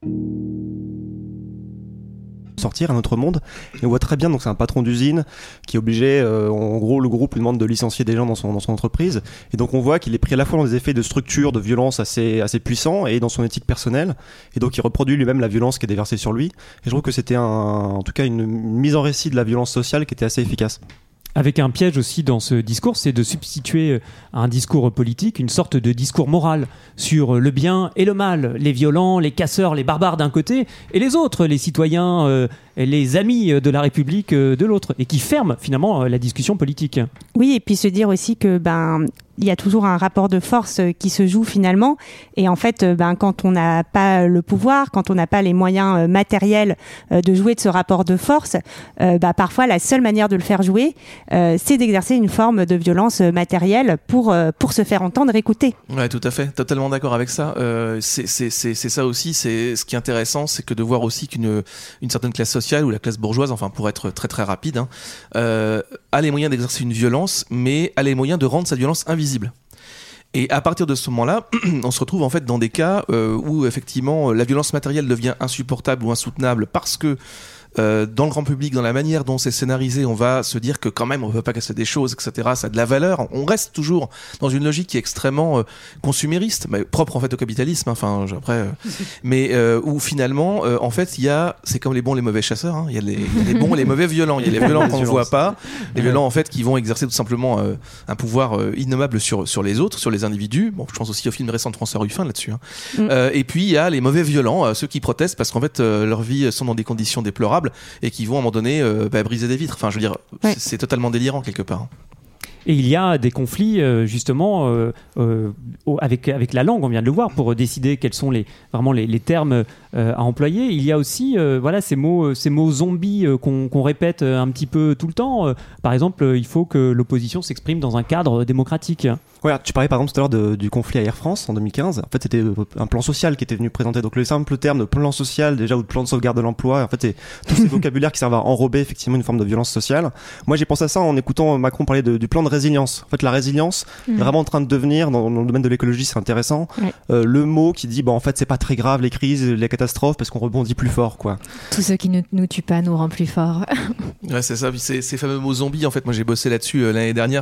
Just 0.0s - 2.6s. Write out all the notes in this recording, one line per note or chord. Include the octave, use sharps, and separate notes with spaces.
D#1 D#3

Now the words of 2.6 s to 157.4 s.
sortir, Un autre monde. Et on voit très bien, donc c'est un patron d'usine qui est obligé, euh, en gros, le groupe lui demande de licencier des gens dans son, dans son entreprise. Et donc, on voit qu'il est pris à la fois dans des effets de structure, de violence assez, assez puissants et dans son éthique personnelle. Et donc, il reproduit lui-même la violence qui est déversée sur lui. Et je trouve que c'était en tout cas une mise en récit de la violence sociale qui était assez efficace. Avec un piège aussi dans ce discours, c'est de substituer à un discours politique une sorte de discours moral sur le bien et le mal, les violents, les casseurs, les barbares d'un côté, et les autres, les citoyens, euh, et les amis de la République euh, de l'autre, et qui ferme finalement euh, la discussion politique. Oui, et puis se dire aussi que ben il y a toujours un rapport de force euh, qui se joue finalement. Et en fait, euh, ben, quand on n'a pas le pouvoir, quand on n'a pas les moyens euh, matériels de jouer de ce rapport de force, bah, parfois la seule manière de le faire jouer, c'est d'exercer une forme de violence matérielle pour, pour se faire entendre, écouter. Ouais, tout à fait, totalement d'accord avec ça. C'est ça aussi. Ce qui est intéressant, c'est que de voir aussi qu'une une certaine classe sociale ou la classe bourgeoise, enfin pour être très très rapide, hein, a les moyens d'exercer une violence, mais a les moyens de rendre cette violence invisible. Et à partir de ce moment-là, on se retrouve en fait dans des cas euh, où effectivement la violence matérielle devient insupportable ou insoutenable parce que euh, dans le grand public, dans la manière dont c'est scénarisé, on va se dire que quand même on peut pas casser des choses, etc. Ça a de la valeur. On reste toujours dans une logique qui est extrêmement euh, consumériste, mais propre en fait au capitalisme. hein, Enfin, après, euh, mais euh, où finalement, euh, en fait, il y a, c'est comme les bons, les mauvais chasseurs. hein. Il y a les, il y a les bons, et les mauvais violents. Il y a les violents qu'on ne voit pas, les violents en fait qui vont exercer tout simplement euh, un pouvoir euh, innommable sur sur les autres, sur les individus. Bon, je pense aussi au film récent de François Ruffin là-dessus. hein. Mm. Euh, et puis il y a les mauvais violents, ceux qui protestent parce qu'en fait euh, leurs vies sont dans des conditions déplorables et qui vont à un moment donné euh, bah, briser des vitres. Enfin, je veux dire, Ouais. c'est- c'est totalement délirant quelque part. Et il y a des conflits euh, justement euh, euh, avec avec la langue, on vient de le voir, pour décider quels sont les vraiment les, les termes à employer. Il y a aussi voilà ces mots ces mots zombies qu'on qu'on répète un petit peu tout le temps. Par exemple, il faut que l'opposition s'exprime dans un cadre démocratique. Ouais, tu parlais par exemple tout à l'heure du conflit à Air France en 2015. En fait, c'était un plan social qui était venu présenter. Donc le simple terme de plan social déjà ou de plan de sauvegarde de l'emploi, en fait, c'est tous ces vocabulaires qui servent à enrober effectivement une forme de violence sociale. Moi, j'ai pensé à ça en écoutant Macron parler de- du plan de résilience. En fait, la résilience est vraiment en train de devenir dans, dans le domaine de l'écologie, c'est intéressant. Ouais. Euh, le mot qui dit, bah en fait, c'est pas très grave les crises, les catastrophes parce qu'on rebondit plus fort, quoi. Tout ce qui ne nous tue pas nous rend plus forts. Ouais, c'est ça. Puis Ces, ces fameux mots zombies, en fait, moi j'ai bossé là-dessus euh, l'année dernière.